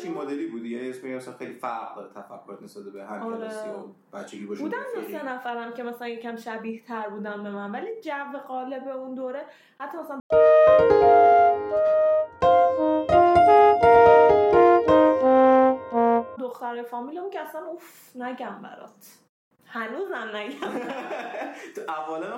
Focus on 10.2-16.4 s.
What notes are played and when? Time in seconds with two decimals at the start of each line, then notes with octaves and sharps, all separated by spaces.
10.32 A#4 D#5
10.67 C5
10.79 A#4
10.90 G#4
11.02 A#4 F5
11.72 D#5
12.42 C5 F5
12.78 D#4
13.09 D#5
13.12 F4 F5
13.35 F5
13.47 G#4
13.83 A#4 F5
13.94 F5
14.06 D#5
14.29 G#4
14.52 F4 A#4
14.88 D#4 C5
15.23 C4
15.93 A#3